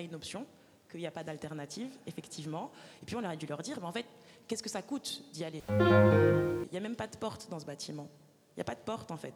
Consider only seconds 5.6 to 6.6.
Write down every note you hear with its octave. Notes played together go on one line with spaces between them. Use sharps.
G#2
F4
G#2
D#3